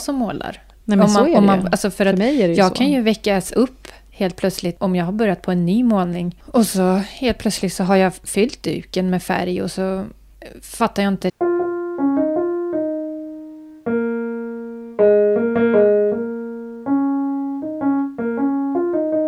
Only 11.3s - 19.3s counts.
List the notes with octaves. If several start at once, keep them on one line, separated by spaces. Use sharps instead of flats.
F4
F4
C#4
D#4
F4
D#4
A#3
G#3
A#3
A#3
G#3
A#3
C#4
D#4
C#4
A#3
C#4
F4
D#4
D#4